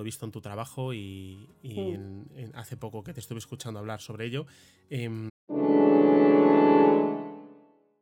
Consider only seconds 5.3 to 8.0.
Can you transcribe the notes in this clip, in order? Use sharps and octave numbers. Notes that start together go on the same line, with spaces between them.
C#3 E3 F#3 G#3 A3 D4